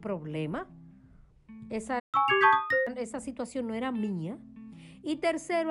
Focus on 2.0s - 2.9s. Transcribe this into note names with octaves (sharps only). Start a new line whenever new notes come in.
G#5 C#6 E6
G4 D6 G#6 C#7 F7
A5 C#6 D#6 G6 G#6 B6
D#6
C5 A#6